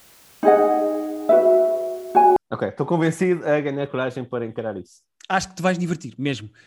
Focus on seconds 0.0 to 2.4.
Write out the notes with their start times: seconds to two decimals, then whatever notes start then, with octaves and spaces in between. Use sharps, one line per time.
0.43 D#4 G#4 D#5 F#5
1.29 F#4 B4 E5
2.15 F#4 C#5 G#5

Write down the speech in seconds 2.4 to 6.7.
Ok, estou convencido a ganhar coragem para encarar isso. Acho que te vais divertir, mesmo.